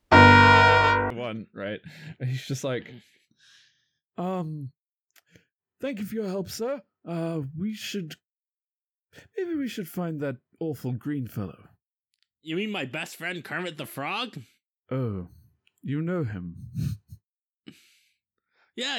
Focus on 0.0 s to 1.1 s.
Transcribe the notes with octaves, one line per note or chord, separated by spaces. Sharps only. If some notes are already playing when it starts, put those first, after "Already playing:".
G1 A#4 B4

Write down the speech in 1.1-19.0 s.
want, right? And he's just like, um, thank you for your help, sir. Uh, we should, maybe we should find that awful green fellow. You mean my best friend Kermit the Frog? Oh, you know him. Yeah,